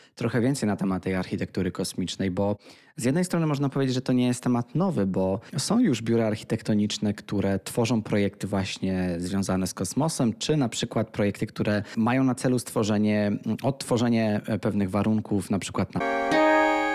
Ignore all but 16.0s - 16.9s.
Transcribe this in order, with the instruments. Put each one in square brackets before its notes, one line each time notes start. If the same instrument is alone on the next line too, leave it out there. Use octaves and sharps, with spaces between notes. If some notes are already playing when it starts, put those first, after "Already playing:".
Already playing: [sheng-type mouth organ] A#3 C#4 G4 C#5 G5
[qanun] D#4 [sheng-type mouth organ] G#4 C#5 G5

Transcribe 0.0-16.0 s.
trochę więcej na temat tej architektury kosmicznej, bo z jednej strony można powiedzieć, że to nie jest temat nowy, bo są już biura architektoniczne, które tworzą projekty właśnie związane z kosmosem, czy na przykład projekty, które mają na celu stworzenie, odtworzenie pewnych warunków, na przykład na